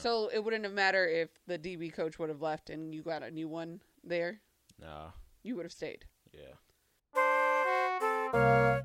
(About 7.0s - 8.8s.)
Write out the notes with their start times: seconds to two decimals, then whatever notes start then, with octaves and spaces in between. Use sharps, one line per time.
7.16 D4 C5
7.65 F#4
8.01 C4 A4
8.33 C2 A#3 C#5 F5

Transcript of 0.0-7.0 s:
So it wouldn't have mattered if the DB coach would have left and you got a new one there. nah, You would have stayed. Yeah,